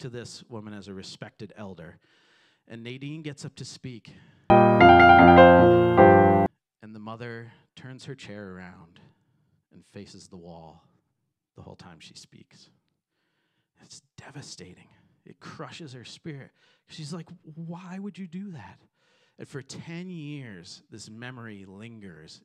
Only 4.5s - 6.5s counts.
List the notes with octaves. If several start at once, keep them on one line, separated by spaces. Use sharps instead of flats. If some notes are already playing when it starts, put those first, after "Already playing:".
Already playing: A#2 G3 D#5 G5
F2 F3 F5
G5
F5
G5
F2 F3 F5
G5
C5 F5
A#2 F3
G2 F3 G4 C5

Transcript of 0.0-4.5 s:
to this woman as a respected elder. And Nadine gets up to speak,